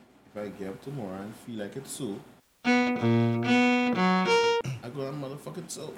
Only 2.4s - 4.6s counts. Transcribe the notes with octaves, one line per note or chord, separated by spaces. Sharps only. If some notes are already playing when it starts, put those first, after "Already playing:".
B3
A#2
B3
F#3
A#4